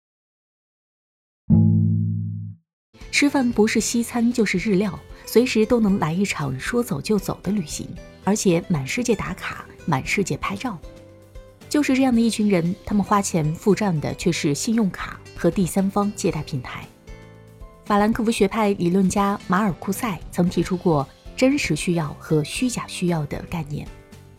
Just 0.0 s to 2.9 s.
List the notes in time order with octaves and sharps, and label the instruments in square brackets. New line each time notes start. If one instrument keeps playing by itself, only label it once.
[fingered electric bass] G#2 E3 A3